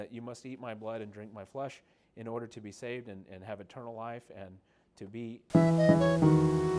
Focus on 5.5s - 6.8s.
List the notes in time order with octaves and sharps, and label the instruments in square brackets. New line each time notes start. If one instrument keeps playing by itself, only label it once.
[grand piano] E3 [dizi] E5
[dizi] D#5
[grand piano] E3
[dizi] C#5
[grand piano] D#3 [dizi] F#4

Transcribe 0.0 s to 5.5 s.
that you must eat my blood and drink my flesh in order to be saved and, and have eternal life and to be